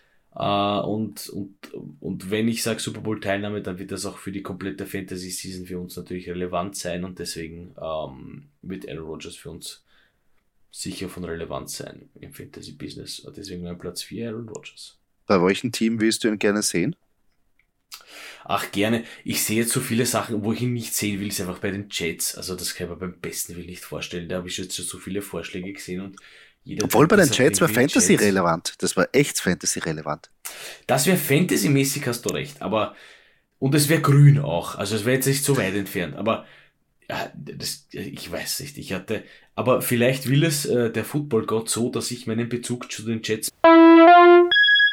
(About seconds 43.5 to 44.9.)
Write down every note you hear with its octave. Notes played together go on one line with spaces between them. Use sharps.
E4
F4
G#6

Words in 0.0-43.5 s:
Äh, und, und, und wenn ich sage Super Bowl-Teilnahme, dann wird das auch für die komplette Fantasy-Season für uns natürlich relevant sein und deswegen ähm, wird Aaron Rodgers für uns sicher von Relevanz sein im Fantasy-Business. Deswegen mein Platz 4 Aaron Rodgers. Bei welchem Team willst du ihn gerne sehen? Ach, gerne. Ich sehe jetzt so viele Sachen, wo ich ihn nicht sehen will, ist einfach bei den Jets. Also das kann ich mir beim besten Will nicht vorstellen. Da habe ich jetzt schon so viele Vorschläge gesehen und jeder Obwohl bei den Jets war Fantasy Jets. relevant. Das war echt Fantasy relevant. Das wäre Fantasy-mäßig, hast du recht. Aber, und es wäre grün auch. Also es wäre jetzt nicht so weit entfernt. Aber, ja, das, ich weiß nicht. Ich hatte, aber vielleicht will es äh, der Football-Gott so, dass ich meinen Bezug zu den Jets